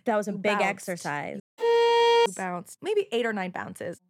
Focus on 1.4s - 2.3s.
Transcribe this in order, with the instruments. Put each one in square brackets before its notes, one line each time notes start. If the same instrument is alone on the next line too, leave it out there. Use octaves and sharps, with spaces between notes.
[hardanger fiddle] A#4